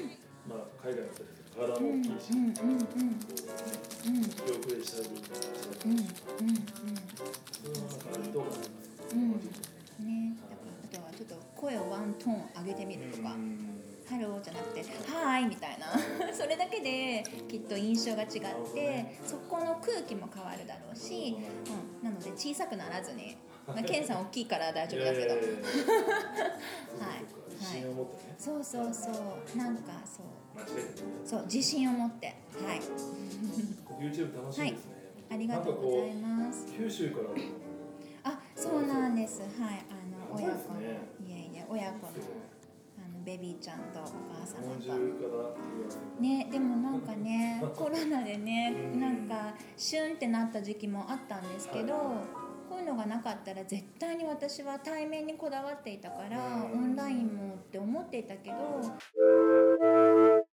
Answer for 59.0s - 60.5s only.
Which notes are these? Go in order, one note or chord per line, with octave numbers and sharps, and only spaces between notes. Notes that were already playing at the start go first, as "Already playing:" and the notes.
E4 A4 C5
E4 A4 E5